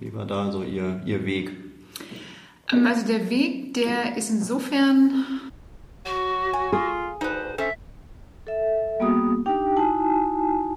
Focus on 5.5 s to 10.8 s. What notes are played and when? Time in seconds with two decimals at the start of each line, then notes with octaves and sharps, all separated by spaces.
6.05 F#3 F#4
6.53 G#5
6.72 F4 G#4
7.21 D2 D#4 B4 C5
7.58 C#4 A4 C5 E5
8.47 A4 E5
9.00 G3 A#3 B3 F#4 G#4 D#6
9.46 D4 D#4 G4 G5
9.76 D#4 E4 F#4 G#5 A5